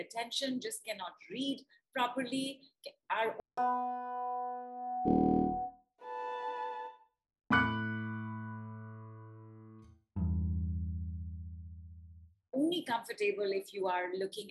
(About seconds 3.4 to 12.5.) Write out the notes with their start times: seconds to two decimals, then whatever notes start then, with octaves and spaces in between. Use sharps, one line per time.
3.57 B3
5.05 D#1
6.04 B4 A5
7.50 A2 B5 D6 F#6 C#7
10.16 E2 G2